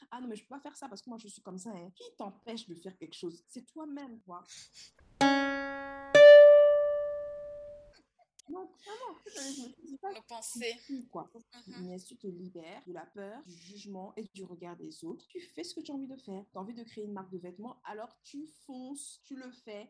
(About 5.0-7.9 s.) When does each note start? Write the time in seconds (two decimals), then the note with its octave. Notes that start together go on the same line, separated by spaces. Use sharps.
5.21 C#4
6.15 D5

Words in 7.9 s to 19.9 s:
Non, vraiment, je me dis pas. Nos Quoi. Mais tu te libères de la peur, du jugement et du regard des autres. Tu fais ce que tu as envie de faire. Tu as envie de créer une marque de vêtements, alors tu fonces, tu le fais.